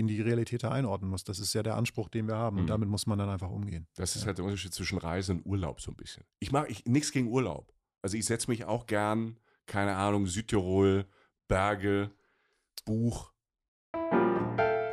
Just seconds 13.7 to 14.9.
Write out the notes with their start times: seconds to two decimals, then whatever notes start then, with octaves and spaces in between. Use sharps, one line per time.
13.94 E4
14.11 A#2 F3 G3 C#4 F4 F#4
14.36 A#1
14.58 A4 E5 F5 G5